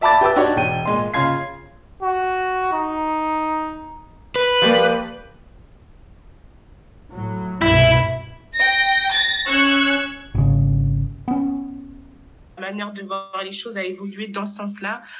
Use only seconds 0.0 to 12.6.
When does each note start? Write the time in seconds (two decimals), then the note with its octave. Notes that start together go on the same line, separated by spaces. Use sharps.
0.01 D5 E5 A5 B5 D6 A6
0.21 G4 B4 D6 E6
0.36 D4 D#4 F#4 G4 C#5
0.56 E1 G5 D#7
0.85 A#2 G#3 C6
1.14 C#3 F4 C6 G#6 C7
2.03 F#4
2.73 D#4
4.36 B4
4.62 F3 G3 A#3
7.13 A2 F#3
7.62 C2 G2 B2 E4
8.56 G5 A#6
9.12 A6 A#6
9.46 C#4 C#6 E6 F#6 G#6 C#7
10.35 G#1 C#3
11.28 B3 C#4